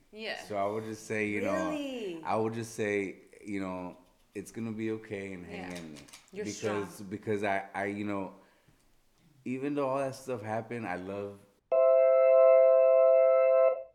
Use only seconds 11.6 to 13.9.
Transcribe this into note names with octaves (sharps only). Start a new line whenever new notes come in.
C5 E5